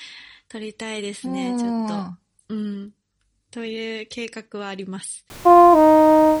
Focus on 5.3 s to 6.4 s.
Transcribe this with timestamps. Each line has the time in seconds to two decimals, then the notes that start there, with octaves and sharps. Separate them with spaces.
5.46 F4
5.75 D#4